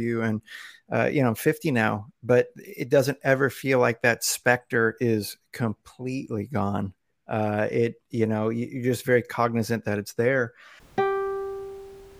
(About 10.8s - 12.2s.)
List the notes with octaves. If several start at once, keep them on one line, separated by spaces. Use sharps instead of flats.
G4